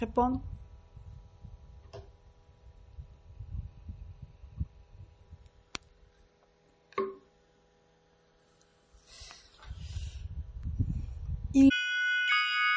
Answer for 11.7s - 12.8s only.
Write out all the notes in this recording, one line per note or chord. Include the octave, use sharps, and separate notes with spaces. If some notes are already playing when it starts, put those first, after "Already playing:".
Already playing: F#6 C7 D#7 F#7
D#6 G#6 C#7 F#7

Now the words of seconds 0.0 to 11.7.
répondre. Il